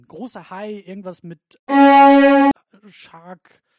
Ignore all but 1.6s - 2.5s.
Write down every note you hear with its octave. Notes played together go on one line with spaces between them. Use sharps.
C#4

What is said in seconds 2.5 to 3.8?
äh, Shark